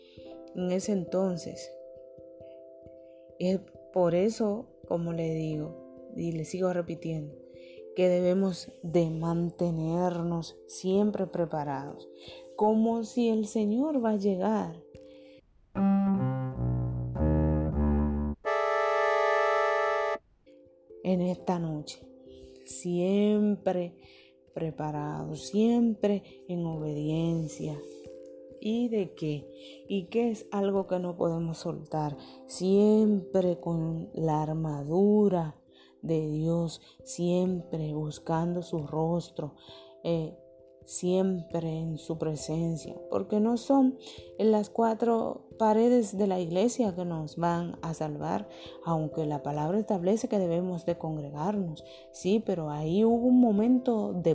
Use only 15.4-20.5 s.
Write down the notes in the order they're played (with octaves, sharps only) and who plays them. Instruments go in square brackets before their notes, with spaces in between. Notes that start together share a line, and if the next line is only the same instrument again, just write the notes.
[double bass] G3
C3
B1
D#2
D2
[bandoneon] G#4 A4 D5 E5